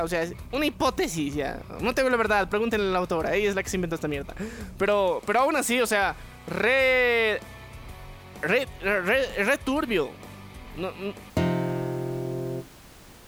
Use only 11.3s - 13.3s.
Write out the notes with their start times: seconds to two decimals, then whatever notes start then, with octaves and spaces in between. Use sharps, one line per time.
11.37 C3 F3 D#4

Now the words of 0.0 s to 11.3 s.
O sea, es una hipótesis, ¿ya? No tengo la verdad, pregúntenle a la autora, ella es la que se inventó esta mierda. Pero, pero aún así, o sea, re... Re, re, re turbio. No,